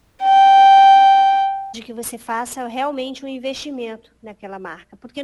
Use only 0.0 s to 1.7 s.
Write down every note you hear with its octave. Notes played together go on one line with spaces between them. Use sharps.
G5